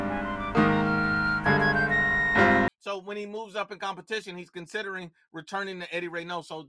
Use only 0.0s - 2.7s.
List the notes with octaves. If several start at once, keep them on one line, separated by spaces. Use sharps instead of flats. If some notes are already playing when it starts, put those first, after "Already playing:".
Already playing: G#1 G#2 G3 D4
G#5
C6
D6
G#2 D#3 A#3 D#6
A#5
F6
G1 G2 D3 G#3 G#6
G#6
G6
A#6
G#1 G#2 G3 C4 F4